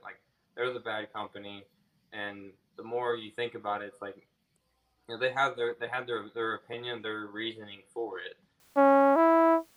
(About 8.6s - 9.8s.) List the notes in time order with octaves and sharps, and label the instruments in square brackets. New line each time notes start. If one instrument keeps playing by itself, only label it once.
[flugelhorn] C#4
E4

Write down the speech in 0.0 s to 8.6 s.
Like they're the bad company. And the more you think about it, it's like you know they have their they had their their opinion, their reasoning for it.